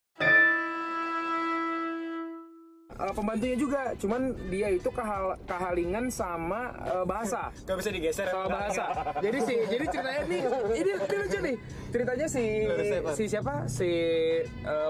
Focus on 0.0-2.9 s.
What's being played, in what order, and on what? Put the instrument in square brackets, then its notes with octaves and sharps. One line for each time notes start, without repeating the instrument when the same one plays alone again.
[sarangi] E4 [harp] D#5 A6 D7